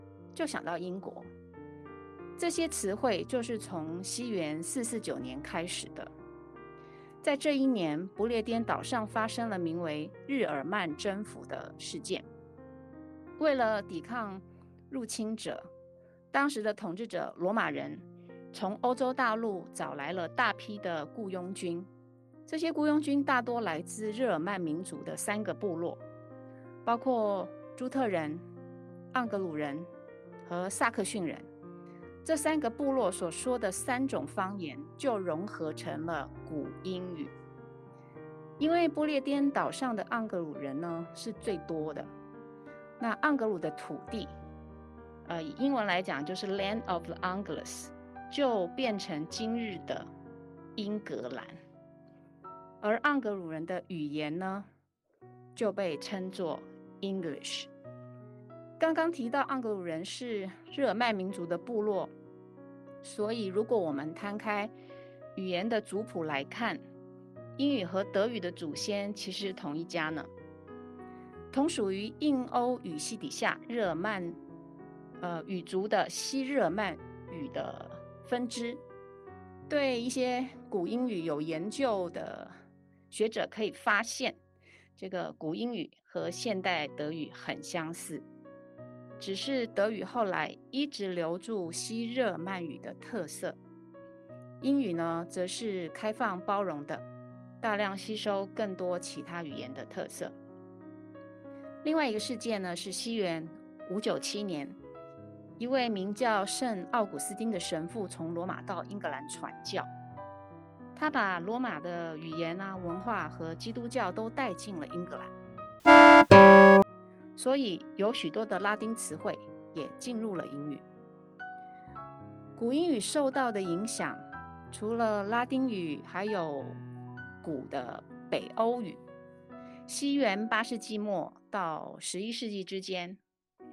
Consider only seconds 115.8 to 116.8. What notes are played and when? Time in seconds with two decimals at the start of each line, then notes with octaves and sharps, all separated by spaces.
115.87 D4 E4 F5
116.31 G3 C#5